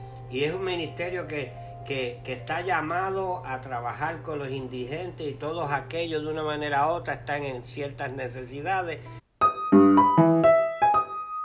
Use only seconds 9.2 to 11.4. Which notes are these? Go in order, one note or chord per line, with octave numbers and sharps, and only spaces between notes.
D#6
G2
B5
E3
E5
G#5
D#6